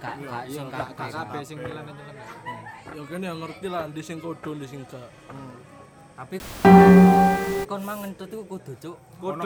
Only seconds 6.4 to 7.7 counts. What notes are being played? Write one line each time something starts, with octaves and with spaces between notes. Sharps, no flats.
F#2 G4
F#2